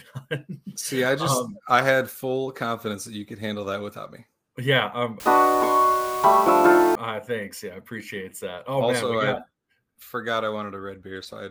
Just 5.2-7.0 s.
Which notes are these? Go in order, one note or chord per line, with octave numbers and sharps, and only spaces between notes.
D4 F#4 B4 D#5
C6 C#6
G3 A3 B5
F3 D4 E6
D#4 F4 A4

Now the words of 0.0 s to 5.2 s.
done. See, I just Um, I had full confidence that you could handle that without me. Yeah, um,